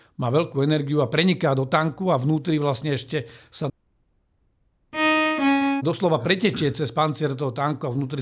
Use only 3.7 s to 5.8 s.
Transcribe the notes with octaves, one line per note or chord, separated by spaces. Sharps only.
D#4
C#4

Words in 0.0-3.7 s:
má veľkú energiu a preniká do tanku a vnútri vlastne ešte sa